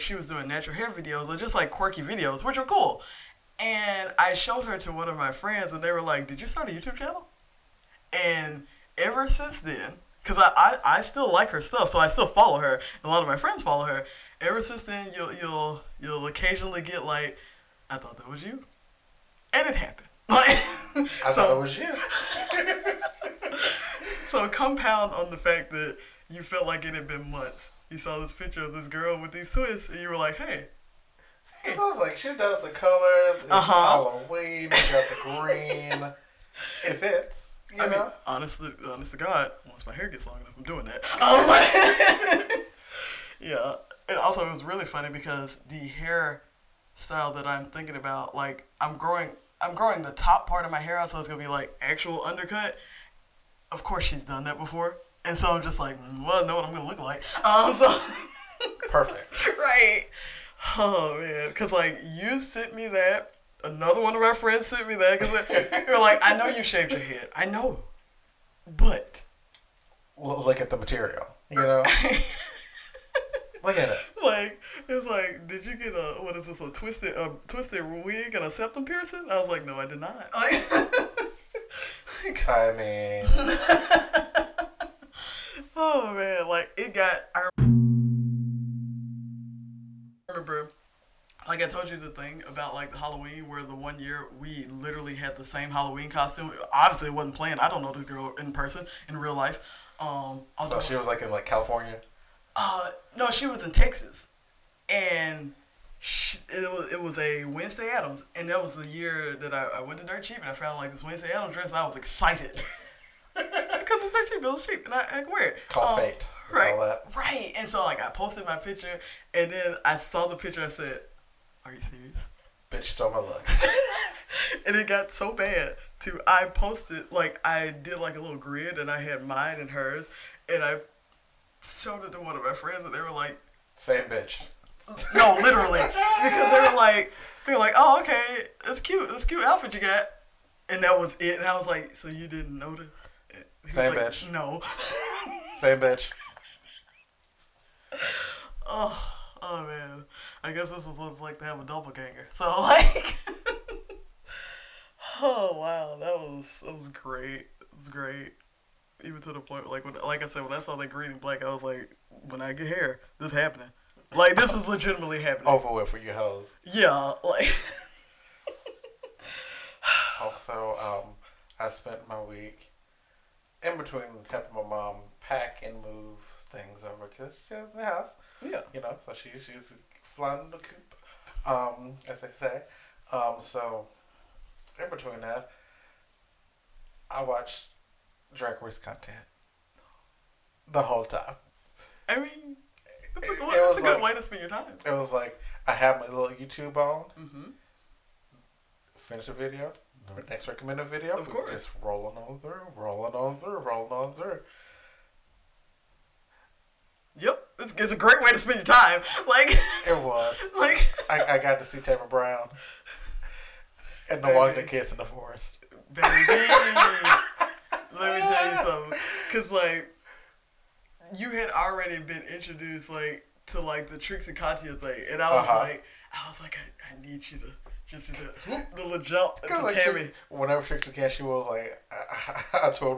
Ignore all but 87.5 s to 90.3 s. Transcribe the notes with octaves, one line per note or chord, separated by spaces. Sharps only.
B2 A#3